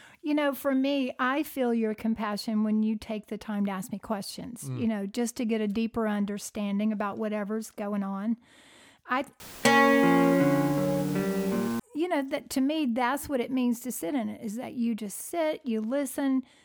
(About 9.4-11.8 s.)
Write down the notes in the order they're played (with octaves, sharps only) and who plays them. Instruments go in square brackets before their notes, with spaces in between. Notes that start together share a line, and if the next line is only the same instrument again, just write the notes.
[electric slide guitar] A#3 [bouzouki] C#4
[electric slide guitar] F3
D3
F#2
G3
A#2